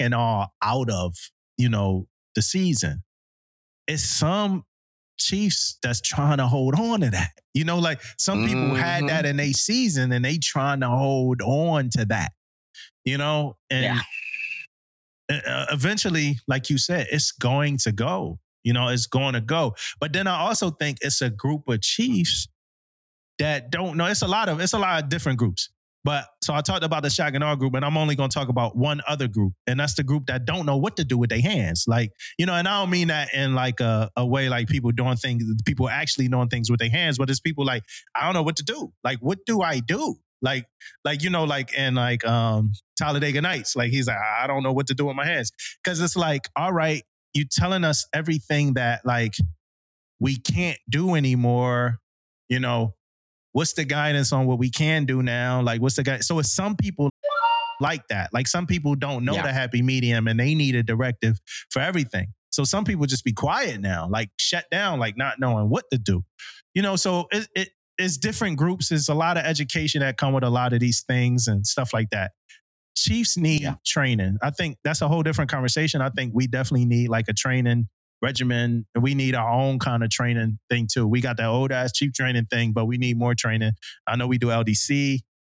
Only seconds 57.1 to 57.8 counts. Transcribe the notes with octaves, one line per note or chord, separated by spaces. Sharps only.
D5
D6
F6
A#5